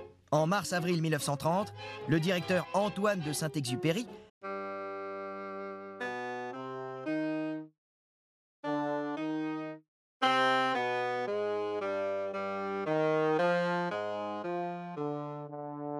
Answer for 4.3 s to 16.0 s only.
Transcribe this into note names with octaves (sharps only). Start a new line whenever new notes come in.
G2 G3
B2 B3
C3 C4
D#3 D#4
D3 D4
D#3 D#4
C3 C4
B2 B3
G#2 G#3
G2 G3
G2 G3
D#3
F3
G#2 G#3
F3
D3
D3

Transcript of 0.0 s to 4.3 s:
En mars-avril 1930, le directeur Antoine de Saint-Exupéry